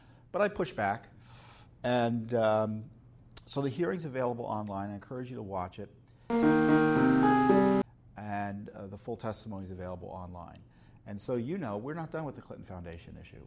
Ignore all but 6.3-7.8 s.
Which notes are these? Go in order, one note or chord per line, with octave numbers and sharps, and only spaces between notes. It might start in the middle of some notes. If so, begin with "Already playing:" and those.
Already playing: A#3
D#3
D#3
C3
G#4
G3